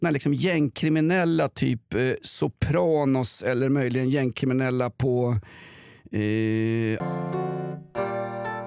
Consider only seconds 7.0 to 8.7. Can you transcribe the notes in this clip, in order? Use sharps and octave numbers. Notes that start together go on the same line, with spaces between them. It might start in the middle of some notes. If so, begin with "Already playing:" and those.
Already playing: F2 D3 F3
F#4
A#2 G3
A4